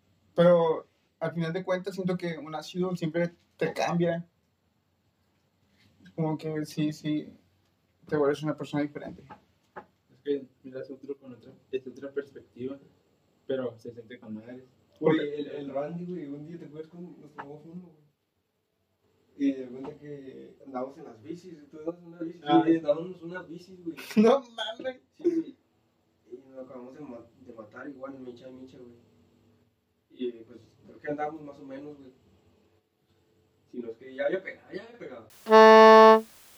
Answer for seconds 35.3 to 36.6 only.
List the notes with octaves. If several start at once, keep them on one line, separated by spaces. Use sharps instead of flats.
A3